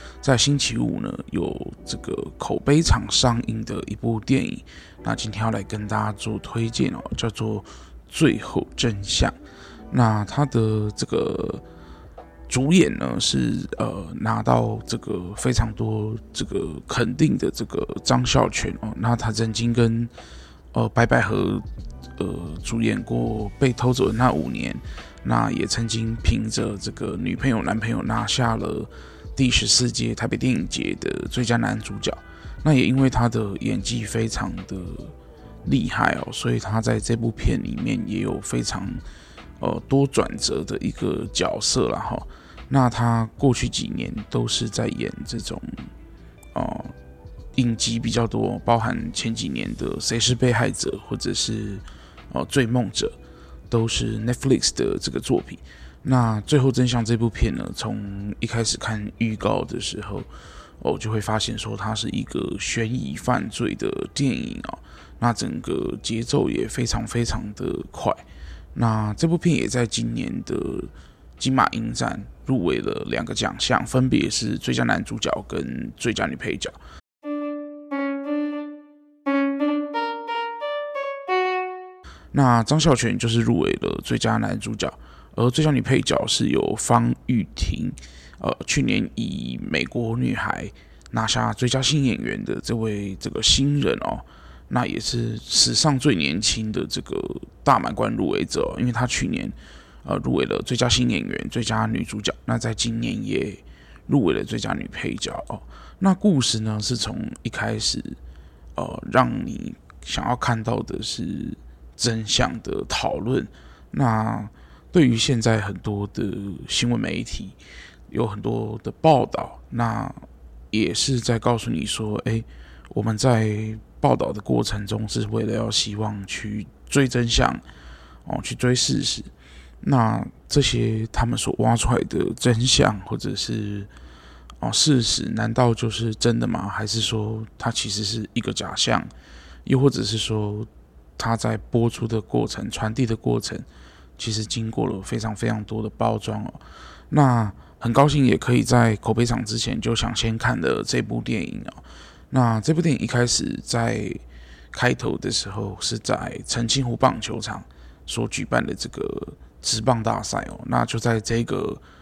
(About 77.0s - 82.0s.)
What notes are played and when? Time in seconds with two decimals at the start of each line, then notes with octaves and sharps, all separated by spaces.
77.24 D4
77.92 C#4
78.25 D4
79.27 C#4
79.60 D4
79.94 A#4
80.28 A#4
80.61 D5
80.95 C#5
81.29 F#4